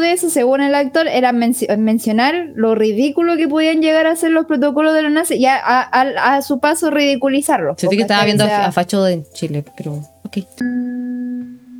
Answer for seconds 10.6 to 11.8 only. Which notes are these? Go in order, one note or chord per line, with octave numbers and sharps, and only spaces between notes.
B3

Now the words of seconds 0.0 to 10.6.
de eso, según el actor, era menci- mencionar lo ridículo que podían llegar a ser los protocolos de los nazis y a, a- a- a su paso ridiculizarlos. Sentí que estaba viendo sea, a Facho en Chile, pero ok.